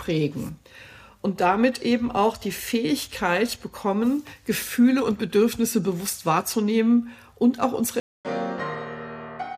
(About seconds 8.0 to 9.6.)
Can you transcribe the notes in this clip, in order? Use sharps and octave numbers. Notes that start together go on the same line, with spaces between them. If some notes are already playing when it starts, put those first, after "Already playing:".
F#3 A#3 C4 F4 G4 D5
D#1 A#1 A#4 C6 A#6
F#5 G5